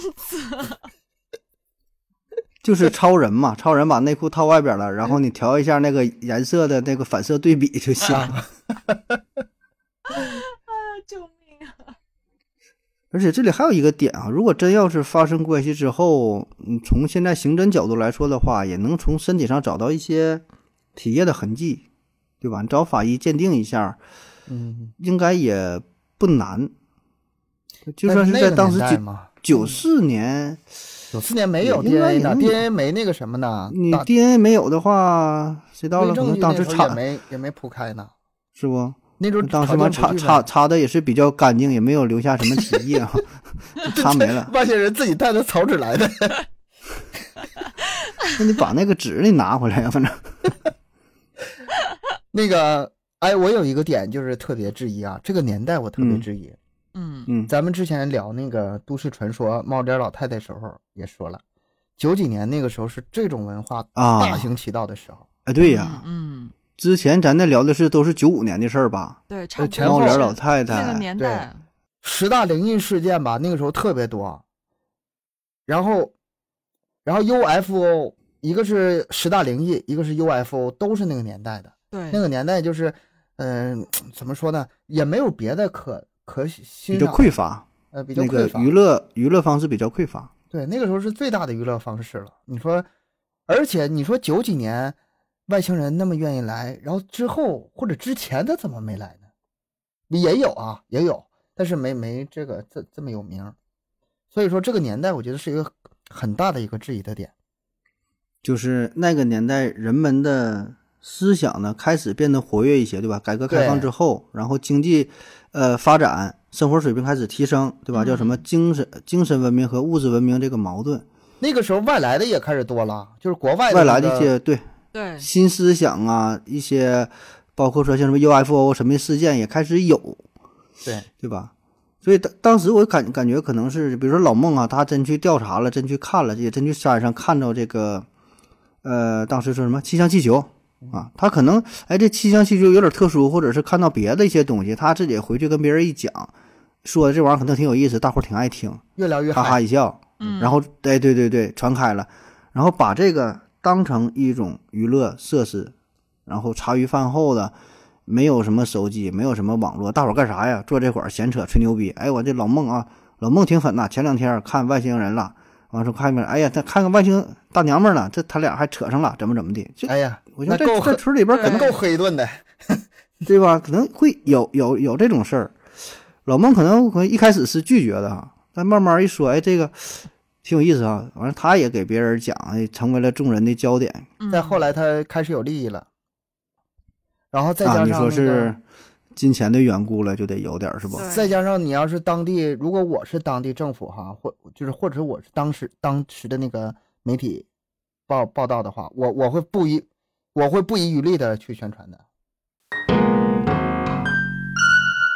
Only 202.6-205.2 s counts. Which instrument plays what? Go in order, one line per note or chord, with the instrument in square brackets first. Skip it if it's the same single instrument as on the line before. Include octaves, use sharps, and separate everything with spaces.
[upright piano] A#6
[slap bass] B1 C#3 F3 [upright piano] G#3 A#3 B3
[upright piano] G#1 [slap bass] D#2 F#3
[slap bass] F#1
[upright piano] G6
[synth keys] F6 F#6